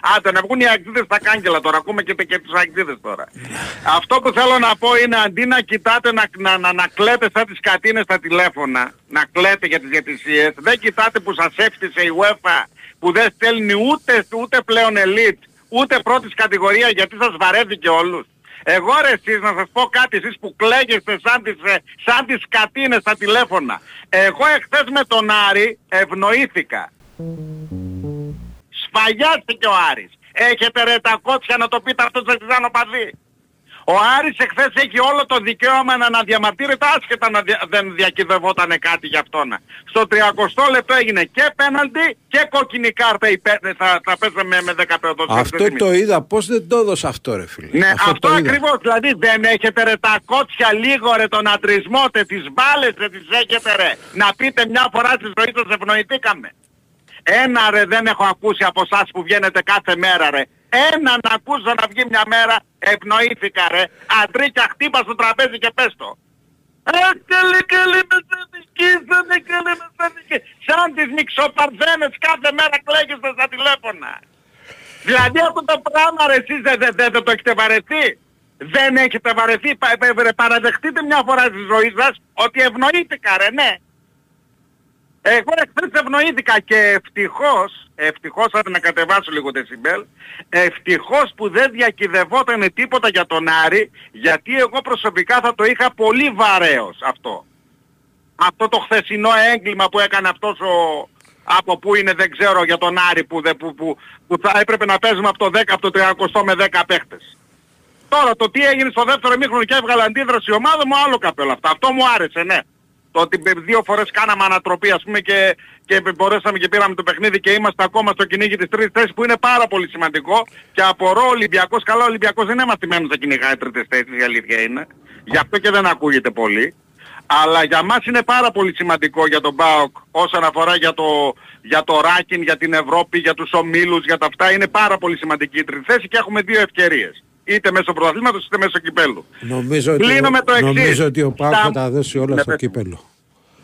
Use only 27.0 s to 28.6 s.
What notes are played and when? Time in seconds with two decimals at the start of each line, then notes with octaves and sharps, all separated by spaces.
27.19 E3
27.37 D#3
27.71 F#2
28.04 D3
28.31 A#1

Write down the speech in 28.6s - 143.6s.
Σφαγιάστηκε ο Άρης. Έχετε ρε τα κότσια να το πείτε αυτό σε παδί. Ο Άρης εχθές έχει όλο το δικαίωμα να αναδιαμαρτύρεται άσχετα να δια- δεν διακυβευόταν κάτι γι' αυτόν. Στο 30 λεπτό έγινε και πέναλτι και κόκκινη κάρτα υπέ, θα, θα παίζαμε με 10 παιδός. Αυτό το είδα. Πώς δεν το έδωσα αυτό ρε φίλε; Ναι, αυτό, το είδα. ακριβώς. Δηλαδή δεν έχετε ρε τα κότσια λίγο ρε τον ατρισμό, τε τις μπάλες δεν τις έχετε ρε. Να πείτε μια φορά στη ζωή σας ευνοηθήκαμε. Ένα ρε δεν έχω ακούσει από εσάς που βγαίνετε κάθε μέρα ρε. Ένα να ακούσω να βγει μια μέρα ευνοήθηκα ρε. Αντρίκια χτύπα στο τραπέζι και πες το. Αχ, καλή, καλή μεσανική, σαν καλή μεσανική. Σαν τις μιξοπαρδένες κάθε μέρα κλαίγεστε στα τηλέφωνα. Δηλαδή αυτό το πράγμα ρε εσείς δεν, δεν, δεν, δεν το έχετε βαρεθεί. Δεν έχετε βαρεθεί. Πα, πα- πα- παραδεχτείτε μια φορά στη ζωή σας ότι ευνοήθηκα ρε, ναι. Εγώ εχθές ευνοήθηκα και ευτυχώς, ευτυχώς θα να κατεβάσω λίγο δεσιμπέλ, ευτυχώς που δεν διακυδευόταν τίποτα για τον Άρη, γιατί εγώ προσωπικά θα το είχα πολύ βαρέως αυτό. Αυτό το χθεσινό έγκλημα που έκανε αυτός ο... Από πού είναι δεν ξέρω για τον Άρη που, δε- που, που, που θα έπρεπε να παίζουμε από το 10 από το 30 με 10 παίχτες. Τώρα το τι έγινε στο δεύτερο μήχρονο και έβγαλε αντίδραση η ομάδα μου άλλο καπέλο αυτό. Αυτό μου άρεσε, ναι. Το ότι δύο φορές κάναμε ανατροπή ας πούμε και, και μπορέσαμε και πήραμε το παιχνίδι και είμαστε ακόμα στο κυνήγι της τρίτης θέσης που είναι πάρα πολύ σημαντικό και απορώ ο Ολυμπιακός, καλά ο Ολυμπιακός δεν είναι μαθημένος να κυνηγάει τρίτες θέσεις, η αλήθεια είναι. Γι' αυτό και δεν ακούγεται πολύ. Αλλά για μας είναι πάρα πολύ σημαντικό για τον ΠΑΟΚ όσον αφορά για το, για το ράκιν, για την Ευρώπη, για τους ομίλους, για τα αυτά. Είναι πάρα πολύ σημαντική η τρίτη θέση και έχουμε δύο ευκαιρίες. Είτε μέσω πρωταθλήματος είτε μέσω κυπέλου. Νομίζω ότι, Κλείνω με το εξής. νομίζω ότι ο Πάοκ Στα- θα τα δώσει όλα Ναι, στο πες. κύπελο.